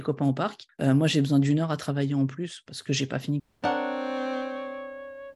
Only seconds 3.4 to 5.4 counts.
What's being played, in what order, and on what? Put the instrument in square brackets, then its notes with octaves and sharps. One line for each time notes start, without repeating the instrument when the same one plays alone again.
[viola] C4 [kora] D4 [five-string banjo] A#4 F#5 [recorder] C#5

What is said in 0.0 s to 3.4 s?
copains au parc. Euh, moi, j'ai besoin d'une heure à travailler en plus parce que j'ai pas fini